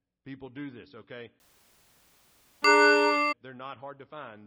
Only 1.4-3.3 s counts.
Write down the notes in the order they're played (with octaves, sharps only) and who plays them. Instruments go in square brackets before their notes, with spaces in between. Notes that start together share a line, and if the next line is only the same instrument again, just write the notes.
[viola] D4 [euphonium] G#4 [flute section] A#5 F#6 [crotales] D6 C7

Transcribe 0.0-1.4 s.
People do this, okay?